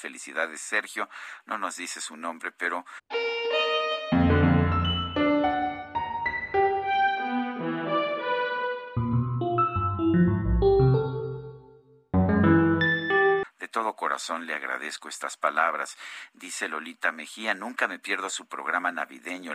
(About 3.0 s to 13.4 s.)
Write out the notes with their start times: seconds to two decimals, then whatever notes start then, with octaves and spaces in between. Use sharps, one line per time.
3.11 A#4
3.52 D#5
4.12 F2
4.30 D3
4.43 F2
4.72 E6
4.85 F#7
5.16 D4
5.44 F#5
5.95 A#5
6.26 B6
6.54 G4
6.85 G5
7.21 B3
7.60 E3
7.88 D5
8.21 B4
8.97 A#2
9.13 B2
9.41 F4
9.58 E6
9.76 G2
9.99 E4
10.14 F3
10.27 G#2
10.45 A#1
10.62 G4
10.79 C3
10.94 A4
12.14 F#2
12.29 G#3
12.44 E3
12.81 A6
13.10 G4